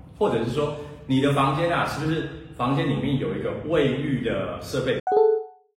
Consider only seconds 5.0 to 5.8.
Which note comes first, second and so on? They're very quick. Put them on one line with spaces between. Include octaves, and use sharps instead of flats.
F#5 G#4 A4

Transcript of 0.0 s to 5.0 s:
或者是说，你的房间啊，是不是房间里面有一个卫浴的设备？